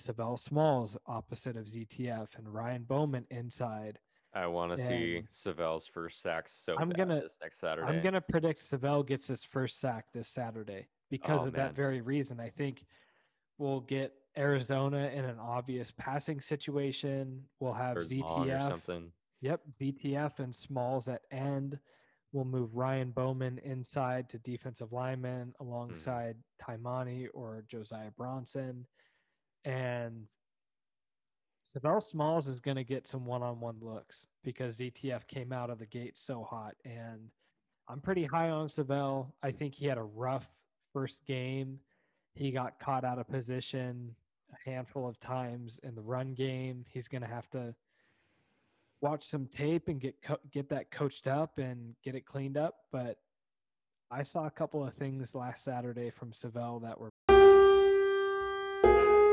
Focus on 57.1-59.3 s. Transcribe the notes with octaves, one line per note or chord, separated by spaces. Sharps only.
G4
G#4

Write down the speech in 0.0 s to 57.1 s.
Sav'ell Smalls opposite of ZTF and Ryan Bowman inside. I want to see Sav'ell's first sack so I'm gonna, this next Saturday. I'm going to predict Sav'ell gets his first sack this Saturday because oh, of man. that very reason. I think we'll get Arizona in an obvious passing situation. We'll have ZTF. something. Yep, ZTF and Smalls at end. We'll move Ryan Bowman inside to defensive lineman alongside mm. Taimani or Josiah Bronson. And Sav'ell Smalls is going to get some one on one looks because ZTF came out of the gate so hot. And I'm pretty high on Sav'ell. I think he had a rough first game. He got caught out of position a handful of times in the run game. He's going to have to watch some tape and get co- get that coached up and get it cleaned up. But I saw a couple of things last Saturday from Sav'ell that were